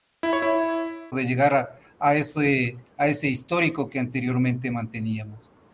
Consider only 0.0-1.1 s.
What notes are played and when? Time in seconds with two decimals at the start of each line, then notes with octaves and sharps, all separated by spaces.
0.23 E4
0.33 C#5
0.42 E4